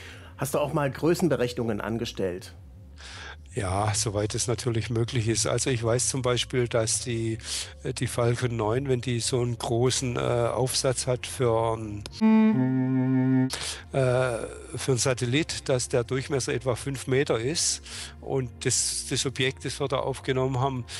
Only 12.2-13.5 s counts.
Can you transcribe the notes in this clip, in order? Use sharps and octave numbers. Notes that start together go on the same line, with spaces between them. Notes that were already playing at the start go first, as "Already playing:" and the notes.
Already playing: A3
C3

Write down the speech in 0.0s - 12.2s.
Hast du auch mal Größenberechnungen angestellt? Ja, soweit es natürlich möglich ist. Also ich weiß zum Beispiel, dass die, äh, die Falcon 9, wenn die so einen großen äh, Aufsatz hat für,